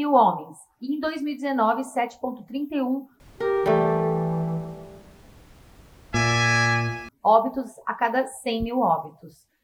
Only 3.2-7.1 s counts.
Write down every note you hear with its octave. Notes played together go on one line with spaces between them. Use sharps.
G4 A#4
E3 G3 A3
A#2 D5 E5 G#5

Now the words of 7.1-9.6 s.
óbitos a cada 100 mil óbitos.